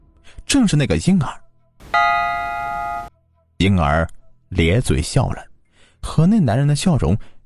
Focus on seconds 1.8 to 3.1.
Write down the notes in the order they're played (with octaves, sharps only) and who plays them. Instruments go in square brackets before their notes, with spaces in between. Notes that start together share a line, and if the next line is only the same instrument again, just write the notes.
[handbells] F5 G#5 D#6 F6 B6